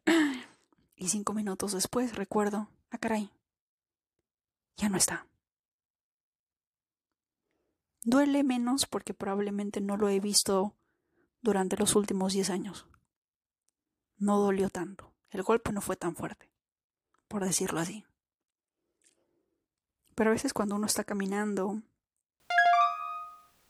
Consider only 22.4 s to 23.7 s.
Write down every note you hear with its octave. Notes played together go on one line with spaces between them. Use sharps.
F5
G#6
F5
D6
D#6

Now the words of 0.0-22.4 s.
y cinco minutos después recuerdo, ah, caray, ya no está. Duele menos porque probablemente no lo he visto durante los últimos diez años. No dolió tanto. El golpe no fue tan fuerte, por decirlo así. Pero a veces cuando uno está caminando